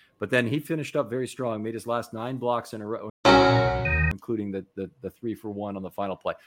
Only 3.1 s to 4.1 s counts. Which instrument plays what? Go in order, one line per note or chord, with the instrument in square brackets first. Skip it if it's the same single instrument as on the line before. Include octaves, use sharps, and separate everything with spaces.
[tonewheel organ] B1 B2 [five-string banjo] F#3 C#4 F#4 A#4
[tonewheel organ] B2
A#2
B1 B2
D#2 D#3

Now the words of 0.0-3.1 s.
but then he finished up very strong, made his last nine blocks in a row,